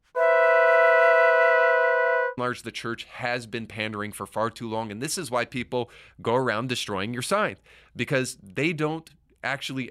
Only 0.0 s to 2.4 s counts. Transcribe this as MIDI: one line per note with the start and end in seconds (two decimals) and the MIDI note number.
0.17 2.30 71
0.17 2.30 72
0.17 2.19 76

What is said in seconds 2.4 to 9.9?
large, the church has been pandering for far too long, and this is why people go around destroying your sign because they don't actually